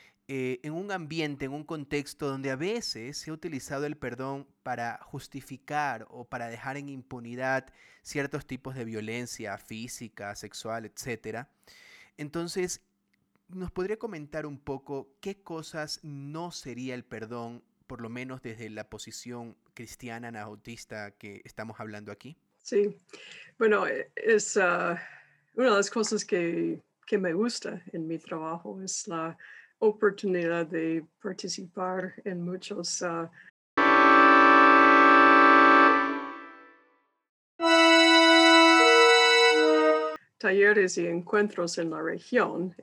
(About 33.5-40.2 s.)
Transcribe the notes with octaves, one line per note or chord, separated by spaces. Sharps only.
C#4 D4 E4 G4 A4 B4
E4 F#5 B5 E6
A#4
D#4